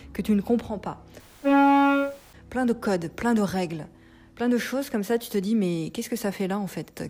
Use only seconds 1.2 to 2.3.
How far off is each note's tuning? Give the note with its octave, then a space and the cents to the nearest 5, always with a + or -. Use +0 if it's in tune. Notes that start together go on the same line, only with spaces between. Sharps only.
C#4 +15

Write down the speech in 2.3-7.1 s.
plein de codes, plein de règles plein de choses comme ça. Tu te dis mais qu'est-ce que ça fait là en fait?